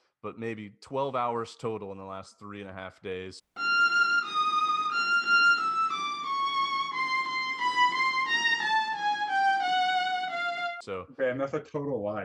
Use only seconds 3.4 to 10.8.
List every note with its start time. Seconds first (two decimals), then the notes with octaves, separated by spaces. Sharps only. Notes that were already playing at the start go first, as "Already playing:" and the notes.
3.59 F6
4.25 D#6
4.93 F6
5.26 F6
5.61 E6
5.93 D6
6.27 C#6
6.94 C6
7.29 C6
7.62 B5
7.95 C6
8.29 A#5
8.63 A5
8.96 G#5
9.31 G5
9.63 F#5
10.31 F5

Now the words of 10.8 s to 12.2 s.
So man, that's a total lie.